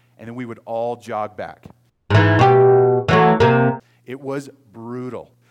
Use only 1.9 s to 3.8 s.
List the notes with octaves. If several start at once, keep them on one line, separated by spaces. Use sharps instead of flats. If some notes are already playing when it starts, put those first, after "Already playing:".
G#2 E3
B2 G4
E3 F#3 A3
C3 A#3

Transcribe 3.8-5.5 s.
It was brutal.